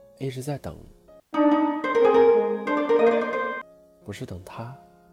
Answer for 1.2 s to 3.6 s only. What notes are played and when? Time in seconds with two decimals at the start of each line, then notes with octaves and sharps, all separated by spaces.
1.34 D4 D#4
1.51 D#4
1.84 C5
1.95 A#4
2.00 C4 G#4
2.14 A#4
2.34 G#3
2.67 D4 C5
2.77 D5
2.89 A#4
2.99 A#3 D#5
3.06 C5
3.11 D5
3.21 C5
3.33 C5